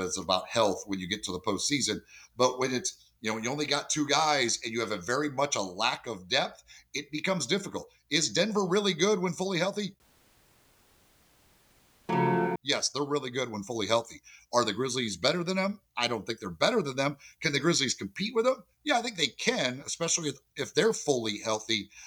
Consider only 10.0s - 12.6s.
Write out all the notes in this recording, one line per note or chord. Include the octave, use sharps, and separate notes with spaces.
C#3 F3 F#3 A3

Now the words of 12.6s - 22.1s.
Yes, they're really good when fully healthy. Are the Grizzlies better than them? I don't think they're better than them. Can the Grizzlies compete with them? Yeah, I think they can, especially if, if they're fully healthy.